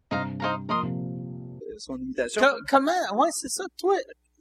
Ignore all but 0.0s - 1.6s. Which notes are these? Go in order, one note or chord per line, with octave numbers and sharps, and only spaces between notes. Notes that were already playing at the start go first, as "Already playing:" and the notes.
G2 C3 D#4 C5 F5 A#5
D#4 C5 F5 A#5
F3 A#3 A#4 D#5 C6 D#6
C3 F3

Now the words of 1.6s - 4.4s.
son imitation. Co- comment, ouais, c'est ça. Toi,